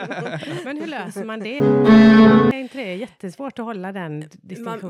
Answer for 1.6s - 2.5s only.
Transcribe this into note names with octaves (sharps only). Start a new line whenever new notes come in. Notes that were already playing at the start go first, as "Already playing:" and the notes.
Already playing: C#3 G#3 B3
A3
C#3 G#3 B3